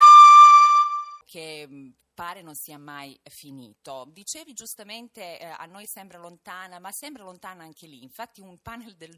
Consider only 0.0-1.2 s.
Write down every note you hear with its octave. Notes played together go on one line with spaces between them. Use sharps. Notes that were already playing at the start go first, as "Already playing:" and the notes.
D6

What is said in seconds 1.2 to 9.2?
che mm, pare non sia mai finito. Dicevi giustamente eh, a noi sembra lontana, ma sembra lontana anche lì. Infatti un panel del